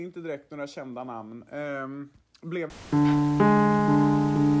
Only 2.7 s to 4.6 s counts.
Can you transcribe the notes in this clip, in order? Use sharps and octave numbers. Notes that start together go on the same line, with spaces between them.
D3
G#3
D3
D3